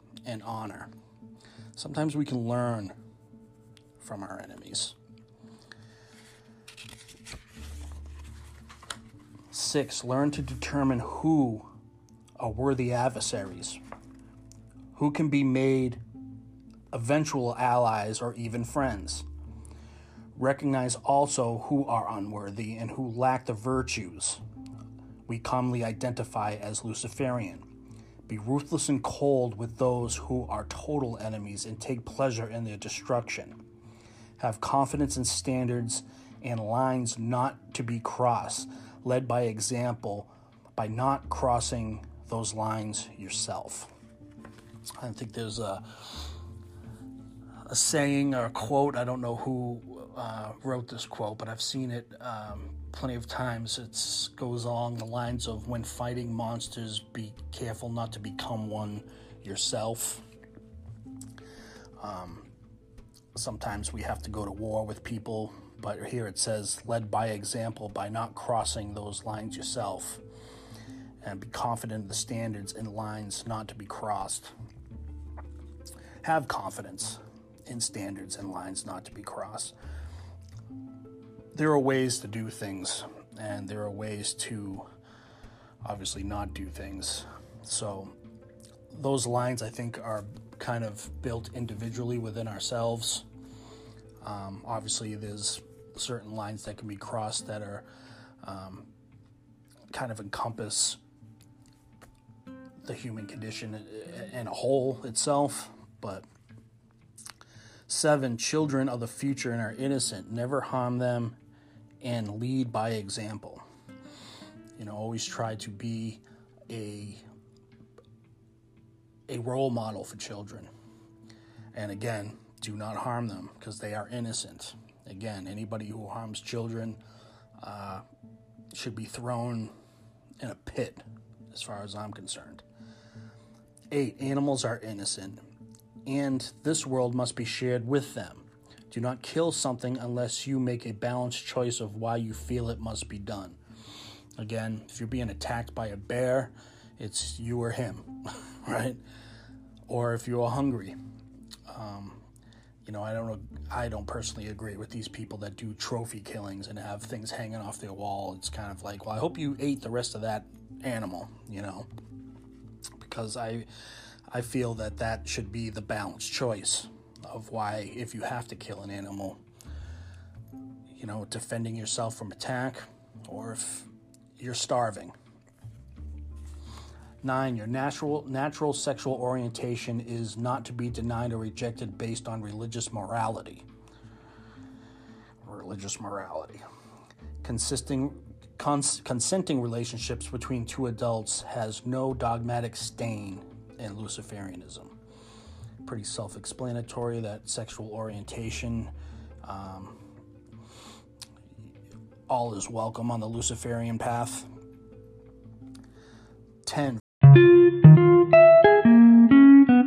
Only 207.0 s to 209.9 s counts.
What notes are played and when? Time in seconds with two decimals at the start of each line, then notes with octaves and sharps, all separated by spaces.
207.23 C#3
207.36 F4
207.84 D#3
207.97 F4
208.33 E5
208.64 G#4
208.85 A#3
209.31 C#4
209.69 B3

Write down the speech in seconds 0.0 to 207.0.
and honor. Sometimes we can learn from our enemies. Six, learn to determine who are worthy adversaries who can be made eventual allies or even friends. Recognize also who are unworthy and who lack the virtues we commonly identify as Luciferian. Be ruthless and cold with those who are total enemies and take pleasure in their destruction. Have confidence in standards and lines not to be crossed, led by example by not crossing those lines yourself. I think there's a a saying or a quote. I don't know who uh, wrote this quote, but I've seen it um, plenty of times. It goes along the lines of when fighting monsters, be careful not to become one yourself. Um, sometimes we have to go to war with people, but here it says, led by example by not crossing those lines yourself. And be confident in the standards and lines not to be crossed. Have confidence in standards and lines not to be crossed. There are ways to do things, and there are ways to obviously not do things. So, those lines I think are kind of built individually within ourselves. Um, obviously, there's certain lines that can be crossed that are um, kind of encompass the human condition in a whole itself. But seven, children of the future and are innocent. Never harm them and lead by example. You know, always try to be a a role model for children. And again, do not harm them because they are innocent. Again, anybody who harms children uh, should be thrown in a pit, as far as I'm concerned. Eight, animals are innocent, and this world must be shared with them. Do not kill something unless you make a balanced choice of why you feel it must be done. Again, if you're being attacked by a bear, it's you or him, right? Or if you're hungry. Um, you know, I don't. I don't personally agree with these people that do trophy killings and have things hanging off their wall. It's kind of like, well, I hope you ate the rest of that animal, you know, because I, I feel that that should be the balanced choice of why, if you have to kill an animal, you know, defending yourself from attack, or if you're starving. Nine, your natural natural sexual orientation is not to be denied or rejected based on religious morality. Religious morality. Consisting, cons, consenting relationships between two adults has no dogmatic stain in Luciferianism. Pretty self explanatory that sexual orientation, um, all is welcome on the Luciferian path. 10.